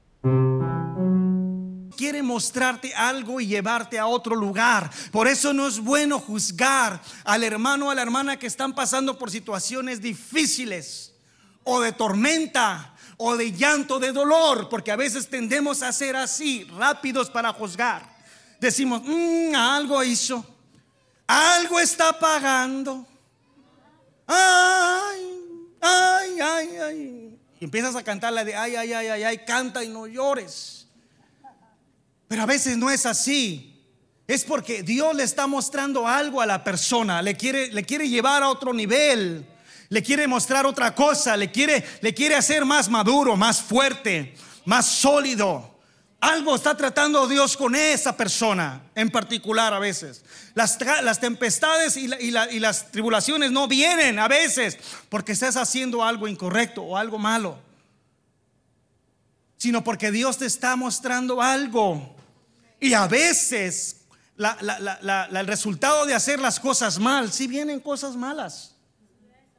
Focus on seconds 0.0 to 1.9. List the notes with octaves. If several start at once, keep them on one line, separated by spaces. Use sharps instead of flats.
C3
E3
F#3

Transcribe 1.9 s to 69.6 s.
quiere mostrarte algo y llevarte a otro lugar. Por eso no es bueno juzgar al hermano o a la hermana que están pasando por situaciones difíciles o de tormenta o de llanto, de dolor, porque a veces tendemos a ser así, rápidos para juzgar. Decimos, mm, algo hizo, algo está pagando. Ay, ay, ay, ay. Empiezas a cantar la de, ay, ay, ay, ay, ay, canta y no llores. Pero a veces no es así. Es porque Dios le está mostrando algo a la persona, le quiere, le quiere llevar a otro nivel, le quiere mostrar otra cosa, le quiere, le quiere hacer más maduro, más fuerte, más sólido. Algo está tratando Dios con esa persona en particular a veces. Las, las tempestades y, y las tribulaciones no vienen a veces porque estás haciendo algo incorrecto o algo malo, sino porque Dios te está mostrando algo. Y a veces el resultado de hacer las cosas mal, si vienen cosas malas.